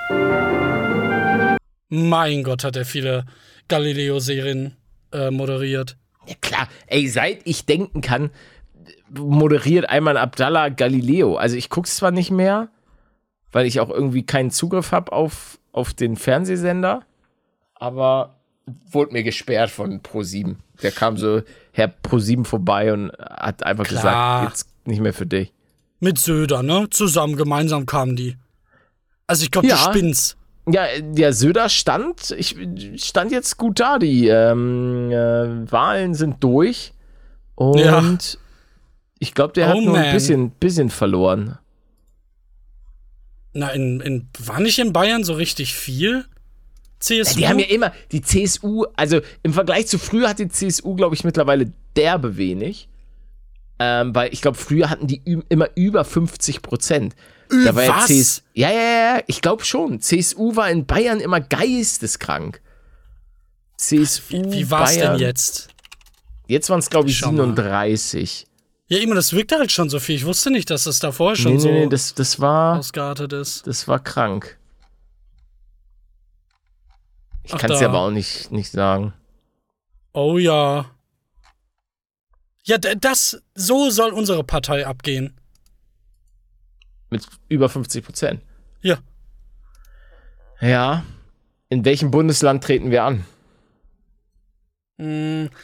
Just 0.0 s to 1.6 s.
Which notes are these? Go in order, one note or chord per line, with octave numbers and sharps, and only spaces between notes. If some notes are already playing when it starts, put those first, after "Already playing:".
Already playing: F5
C3 G3 D4 F4
E2 F5
C3 G3 D4 F4
A2 F5
E3 G3 A#3
A2 G5
E3 G3 A#3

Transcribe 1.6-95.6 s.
Mein Gott, hat er viele Galileo-Serien äh, moderiert. Ja, klar. Ey, seit ich denken kann, moderiert Ayman Abdallah Galileo. Also ich guck's zwar nicht mehr, weil ich auch irgendwie keinen Zugriff habe auf, auf den Fernsehsender, aber wurde mir gesperrt von Pro7. Der kam so Herr Pro7 vorbei und hat einfach Klar. gesagt, jetzt nicht mehr für dich. Mit Söder, ne? Zusammen, gemeinsam kamen die. Also ich glaube, Ja. du spinnst. Ja, der Söder stand, ich stand jetzt gut da. Die ähm, äh, Wahlen sind durch und Ja. Ich glaube, der Oh, hat nur ein man. bisschen, bisschen verloren. Na, in, in, war nicht in Bayern so richtig viel? CSU? Die haben ja immer, die CSU, also im Vergleich zu früher hat die CSU, glaube ich, mittlerweile derbe wenig. Ähm, weil ich glaube, früher hatten die immer über 50 Prozent. Da war ja? CS ja, ja, ja, ich glaube schon. CSU war in Bayern immer geisteskrank. CSU. wie wie war's Bayern, denn jetzt? Jetzt waren es, glaube ich, Schau mal. 37. Ja, immer, das wirkte halt schon so viel. Ich wusste nicht, dass das davor schon Nee, so nee, nee, das, das war, ausgeartet ist. das war krank. Ich kann es dir aber auch nicht, nicht sagen. Oh ja. Ja, das, so soll unsere Partei abgehen. Mit über 50 Prozent. Ja. Ja. In welchem Bundesland treten wir an? Mm,